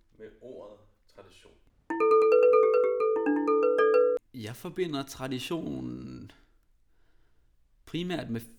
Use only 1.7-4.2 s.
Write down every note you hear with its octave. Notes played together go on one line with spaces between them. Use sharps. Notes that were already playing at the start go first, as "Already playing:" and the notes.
E4
A4
A4
A4
B4
B4
A4
G4
B4
G4
A4
E4
D4
E4
A4
B4
A4 D5
B4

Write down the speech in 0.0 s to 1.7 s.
med ordet tradition?